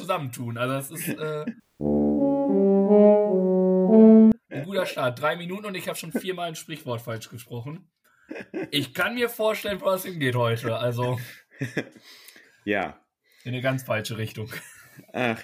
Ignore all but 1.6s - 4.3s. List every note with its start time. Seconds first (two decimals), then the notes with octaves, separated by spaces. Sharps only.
1.81 D2
2.17 C#4
2.48 G3
2.87 G#3
3.28 F#3
3.88 A3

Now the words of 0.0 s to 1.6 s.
zusammentun. Also das ist äh,